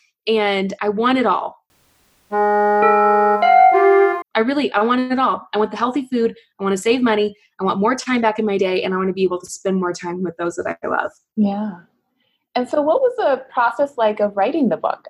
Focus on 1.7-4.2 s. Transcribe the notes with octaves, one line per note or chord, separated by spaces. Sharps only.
G#3
A4
F5 F#5
F4 G4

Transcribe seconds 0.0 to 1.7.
And I want it all.